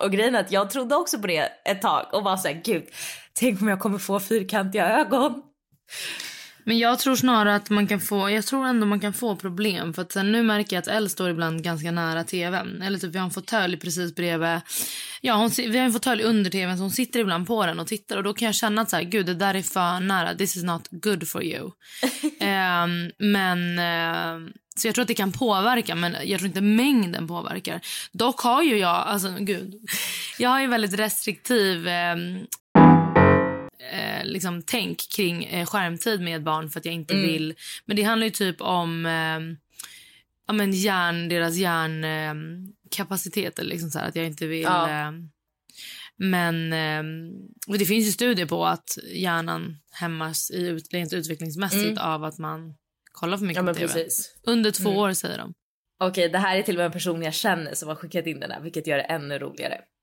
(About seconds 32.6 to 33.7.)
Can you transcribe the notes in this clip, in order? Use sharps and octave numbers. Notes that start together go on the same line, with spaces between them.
G2 E3 B3
F#1